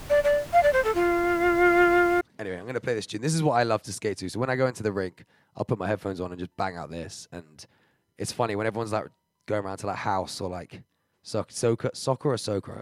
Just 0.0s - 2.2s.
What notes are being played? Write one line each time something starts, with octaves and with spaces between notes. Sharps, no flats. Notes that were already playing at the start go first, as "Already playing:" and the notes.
D5
D5
F5
D5
C5
A4
F4